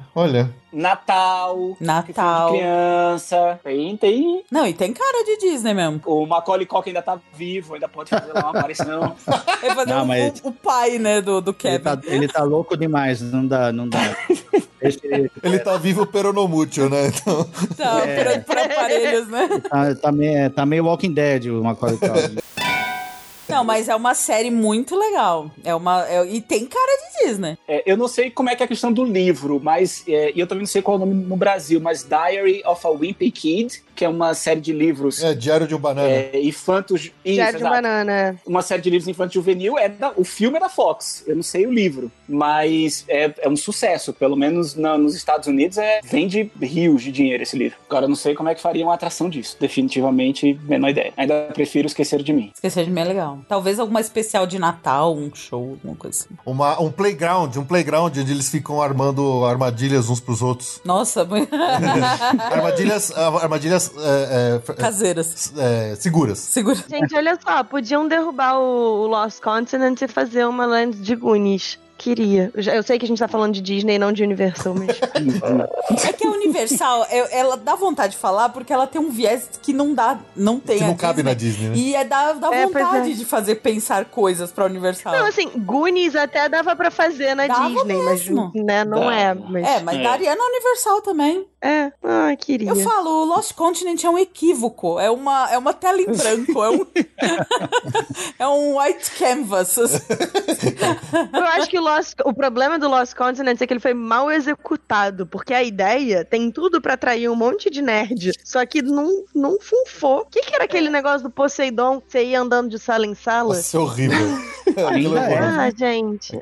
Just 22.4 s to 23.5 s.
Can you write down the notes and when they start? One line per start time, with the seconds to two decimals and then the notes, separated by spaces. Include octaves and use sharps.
22.57 A5
22.61 B5
22.64 G5
22.68 F#5